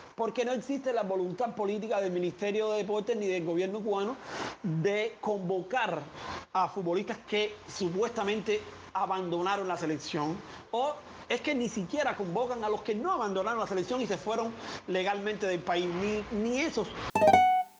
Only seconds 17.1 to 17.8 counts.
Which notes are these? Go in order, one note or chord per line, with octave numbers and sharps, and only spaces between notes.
A5
D#5
G5
F#5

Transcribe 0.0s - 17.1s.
porque no existe la voluntad política del Ministerio de Deportes ni del gobierno cubano de convocar a futbolistas que supuestamente abandonaron la selección o es que ni siquiera convocan a los que no abandonaron la selección y se fueron legalmente del país. Ni, ni esos